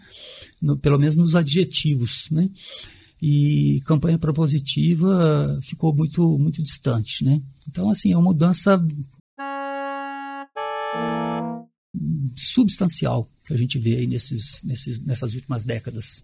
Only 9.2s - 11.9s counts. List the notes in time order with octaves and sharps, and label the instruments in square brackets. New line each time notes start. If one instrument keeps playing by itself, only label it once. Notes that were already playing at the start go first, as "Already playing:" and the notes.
[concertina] C#4 C#5
A4 D5 G#5
[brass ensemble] E3 A#3